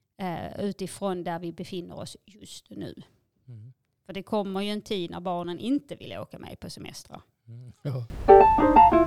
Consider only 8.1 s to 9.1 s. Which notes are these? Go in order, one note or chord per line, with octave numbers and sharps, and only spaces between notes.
G4 A4 D5 G5
A5
D4 D#4 C5
F5 A5 A#5
E4 F4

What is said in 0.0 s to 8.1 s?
Eh, utifrån där vi befinner oss just nu. Mm. För det kommer ju en tid när barnen inte vill åka med på semestrar. Mm. Ja,